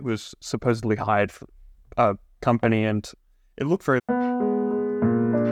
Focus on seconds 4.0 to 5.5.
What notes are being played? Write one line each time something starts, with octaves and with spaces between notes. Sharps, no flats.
B3
G#3
G#3
A#2
D4